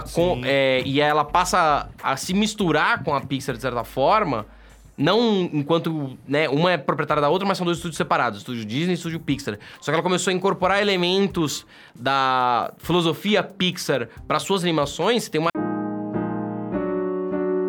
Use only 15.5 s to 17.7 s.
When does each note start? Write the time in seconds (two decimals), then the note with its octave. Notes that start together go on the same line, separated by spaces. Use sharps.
15.55 A#2 F3 G#3 D#4
16.13 A#2 F3 G#3 D#4
16.72 F#3 D4 F#4
17.31 F#3 D4 F#4